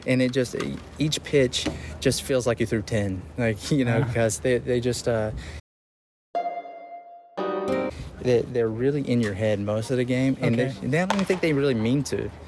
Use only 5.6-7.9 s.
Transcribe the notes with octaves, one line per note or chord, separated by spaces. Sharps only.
F5
G3 D#4 F#4
C4 A#4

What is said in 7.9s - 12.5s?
they they're really in your head most of the game, and Okay. they, they don't even think they really mean to.